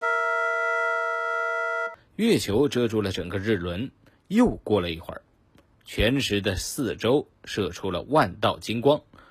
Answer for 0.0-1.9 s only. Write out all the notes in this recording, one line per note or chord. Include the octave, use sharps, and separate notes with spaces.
A#4 E5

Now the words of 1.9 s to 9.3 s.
月球遮住了整个日轮。又过了一会儿，全食的四周射出了万道金光，